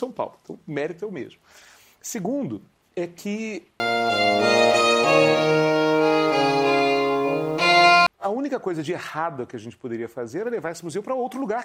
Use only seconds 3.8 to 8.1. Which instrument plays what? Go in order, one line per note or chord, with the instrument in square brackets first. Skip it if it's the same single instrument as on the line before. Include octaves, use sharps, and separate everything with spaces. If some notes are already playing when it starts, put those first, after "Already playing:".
Already playing: [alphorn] A#2 [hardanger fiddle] F5
[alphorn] G#2 [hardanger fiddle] F5
[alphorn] A#2 [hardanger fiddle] D#5
[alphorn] A#2 [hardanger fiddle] D#5
[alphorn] D#3 [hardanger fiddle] C#5
[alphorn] D#3 [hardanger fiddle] A#4
[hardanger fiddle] G#4
[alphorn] C#3 [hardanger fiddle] G#4
[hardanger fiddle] F4
[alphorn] D#3
[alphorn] F3 [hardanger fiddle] F4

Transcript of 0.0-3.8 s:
de São Paulo. Então, o mérito é o mesmo. Segundo, é que